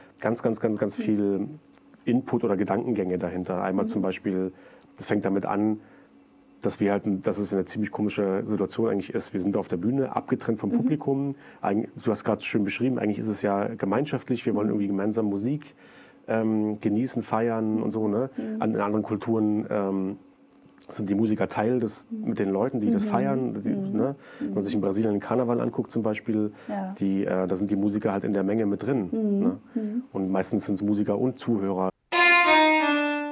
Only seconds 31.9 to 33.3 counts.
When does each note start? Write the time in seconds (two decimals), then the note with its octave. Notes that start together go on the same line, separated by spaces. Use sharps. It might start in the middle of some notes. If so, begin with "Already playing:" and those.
32.12 F4
32.47 D#4
32.82 D4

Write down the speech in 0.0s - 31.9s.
ganz, ganz, ganz, ganz viel Input oder Gedankengänge dahinter. Einmal zum Beispiel, das fängt damit an, dass wir halt, dass es eine ziemlich komische Situation eigentlich ist. Wir sind auf der Bühne, abgetrennt vom Publikum. Eig- Du hast gerade schön beschrieben, eigentlich ist es ja gemeinschaftlich. Wir wollen irgendwie gemeinsam Musik ähm, genießen, feiern und so. Ne? An in anderen Kulturen ähm, sind die Musiker Teil des, mit den Leuten, die das feiern. Die, ne? Wenn man sich in Brasilien den Karneval anguckt zum Beispiel, Ja. die, äh, da sind die Musiker halt in der Menge mit drin. Ne? Und meistens sind es Musiker und Zuhörer.